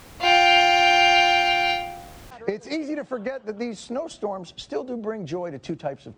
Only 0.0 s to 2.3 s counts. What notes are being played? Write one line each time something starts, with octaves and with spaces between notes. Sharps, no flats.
F4 G5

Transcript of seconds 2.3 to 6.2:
it's easy to forget that these snowstorms still do bring joy to two types of